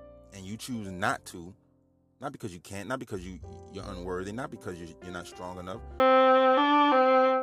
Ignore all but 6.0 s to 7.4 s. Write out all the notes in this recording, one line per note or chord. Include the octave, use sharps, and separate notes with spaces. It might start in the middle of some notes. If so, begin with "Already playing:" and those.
Already playing: C4
D4
C4